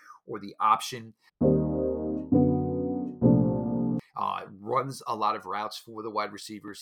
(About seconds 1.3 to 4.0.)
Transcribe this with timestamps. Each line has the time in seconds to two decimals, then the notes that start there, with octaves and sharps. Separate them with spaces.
1.41 D#2 D#3 G3 C4 D#4
2.31 F#2 D3 F#3 B3
3.21 C2 A#2 F3 A3 D4